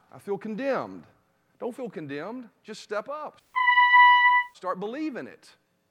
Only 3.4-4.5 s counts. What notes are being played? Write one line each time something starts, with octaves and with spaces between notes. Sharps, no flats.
B5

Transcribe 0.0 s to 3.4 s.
I feel condemned. Don't feel condemned. Just step up.